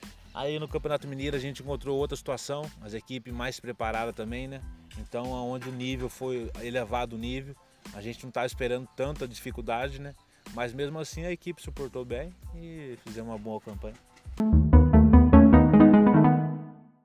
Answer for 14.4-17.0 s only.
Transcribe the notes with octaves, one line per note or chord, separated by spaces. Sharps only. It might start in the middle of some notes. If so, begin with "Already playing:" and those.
Already playing: A3
D#2
D#2 B3
D#2 A3
D#2 B3
D#2 A3 C#4
D#2 B3 D#4
G#3
B3 D#4
G#3
B3
D#3 A3
B3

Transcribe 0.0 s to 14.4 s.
Aí no Campeonato Mineiro a gente encontrou outra situação, as equipes mais preparadas também, né? Então onde o nível foi elevado o nível, a gente não estava esperando tanta dificuldade, né? Mas mesmo assim a equipe suportou bem e fizemos uma boa campanha.